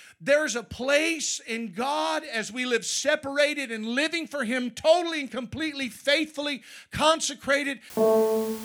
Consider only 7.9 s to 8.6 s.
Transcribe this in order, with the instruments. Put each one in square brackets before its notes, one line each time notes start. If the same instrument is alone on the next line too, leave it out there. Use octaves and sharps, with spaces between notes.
[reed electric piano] A3